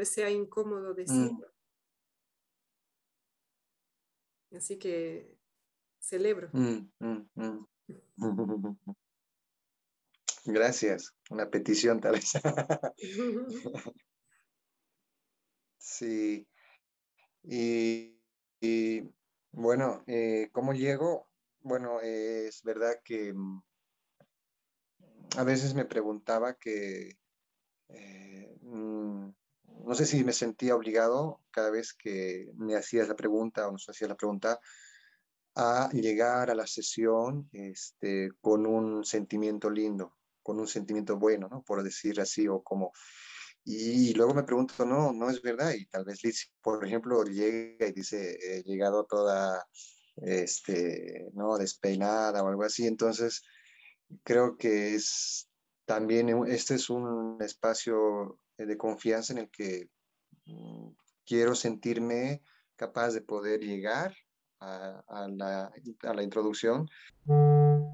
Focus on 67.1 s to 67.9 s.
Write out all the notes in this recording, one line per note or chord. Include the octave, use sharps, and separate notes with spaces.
D3